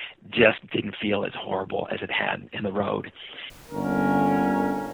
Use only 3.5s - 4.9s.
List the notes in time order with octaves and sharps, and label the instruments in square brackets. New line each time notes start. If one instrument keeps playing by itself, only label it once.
[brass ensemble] G1 D3 A#3 C#4 A#4